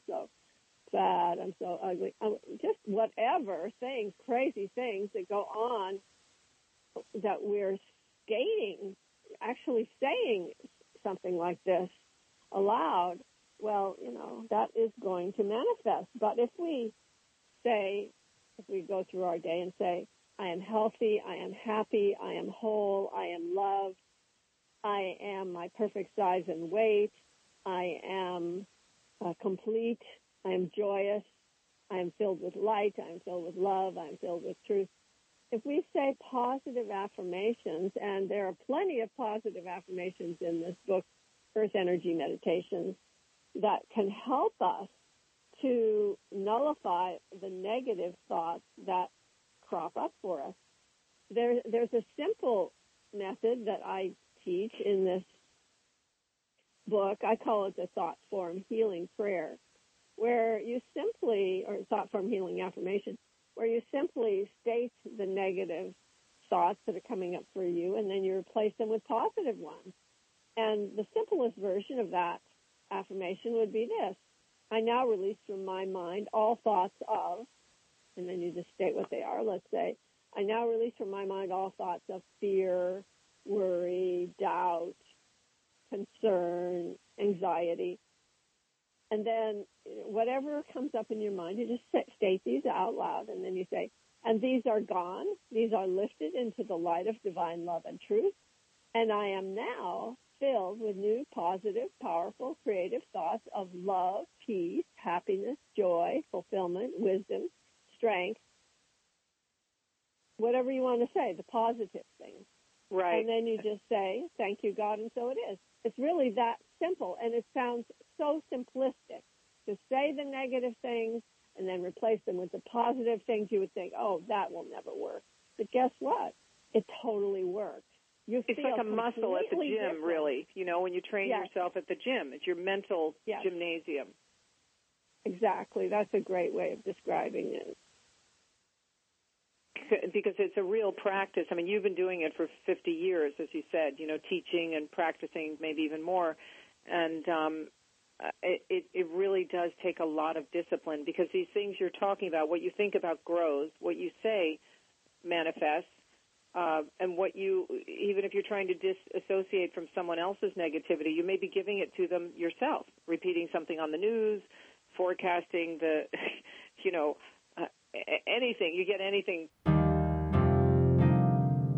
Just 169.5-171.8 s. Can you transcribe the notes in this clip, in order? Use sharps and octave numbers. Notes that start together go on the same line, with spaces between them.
D#2 D#3 G3
F2 C3 G3
D3 G3 A#3 D#4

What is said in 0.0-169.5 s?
so fat, I'm so ugly," um, just whatever things, crazy things that go on that we're skating, actually saying something like this aloud, well, you know, that is going to manifest. But if we say, if we go through our day and say, I am healthy, I am happy, I am whole, I am loved, I am my perfect size and weight, I am uh, complete, I am joyous, I am filled with light, I am filled with love, I am filled with truth if we say positive affirmations, and there are plenty of positive affirmations in this book, Earth Energy Meditations, that can help us to nullify the negative thoughts that crop up for us. There, there's a simple method that I teach in this book. I call it the thought form healing prayer, where you simply, or thought form healing affirmation, where you simply state the negative thoughts that are coming up for you and then you replace them with positive ones. And the simplest version of that affirmation would be this. I now release from my mind all thoughts of, and then you just state what they are. Let's say, I now release from my mind all thoughts of fear, worry, doubt, concern, anxiety. And then whatever comes up in your mind, you just state these out loud and then you say, and these are gone. These are lifted into the light of divine love and truth. And I am now filled with new positive, powerful, creative thoughts of love, peace, happiness, joy, fulfillment, wisdom, strength, whatever you want to say, the positive things. Right. And then you just say, thank you, God, and so it is. It's really that simple, and it sounds so simplistic to say the negative things and then replace them with the positive things, you would think, oh, that will never work. But guess what? It totally works. You it's like a muscle at the gym, different. really. You know, when you train yes. yourself at the gym, it's your mental yes. gymnasium. Exactly. That's a great way of describing it. Because it's a real practice. I mean, you've been doing it for 50 years, as you said, you know, teaching and practicing maybe even more. And um, it, it really does take a lot of discipline because these things you're talking about, what you think about grows, what you say manifests, uh, and what you, even if you're trying to disassociate from someone else's negativity, you may be giving it to them yourself, repeating something on the news, forecasting the, you know, uh, anything. You get anything